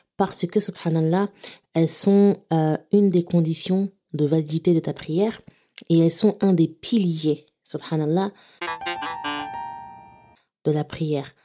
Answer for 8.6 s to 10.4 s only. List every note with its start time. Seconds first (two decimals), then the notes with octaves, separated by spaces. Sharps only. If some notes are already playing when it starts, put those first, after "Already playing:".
8.61 F3
8.67 E3 A5
8.81 G5
8.86 F3
8.96 A5
9.02 D3
9.06 E3
9.10 A#5
9.24 D3 A5
9.39 G5
9.54 A#5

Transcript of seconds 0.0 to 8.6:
Parce que, subhanallah, elles sont euh, une des conditions de validité de ta prière et elles sont un des piliers, subhanallah,